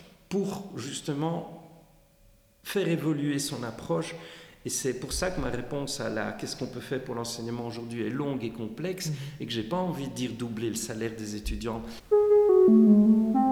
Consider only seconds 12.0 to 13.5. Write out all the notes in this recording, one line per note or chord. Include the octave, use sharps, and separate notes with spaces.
G#4
G#4
F#4
A3
G#3
A3
C4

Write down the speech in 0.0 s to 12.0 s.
pour justement faire évoluer son approche et c'est pour ça que ma réponse à la qu'est-ce qu'on peut faire pour l'enseignement aujourd'hui est longue et complexe mhm. et que j'ai pas envie de dire doubler le salaire des étudiants